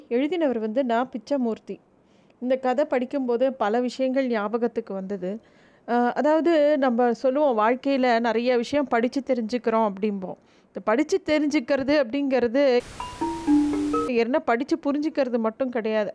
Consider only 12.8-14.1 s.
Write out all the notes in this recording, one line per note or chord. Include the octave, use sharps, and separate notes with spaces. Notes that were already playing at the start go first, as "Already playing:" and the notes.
B5
E4
D4
G4
A#4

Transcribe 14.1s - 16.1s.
என்ன படித்து புரிஞ்சுக்கிறது மட்டும் கிடையாது.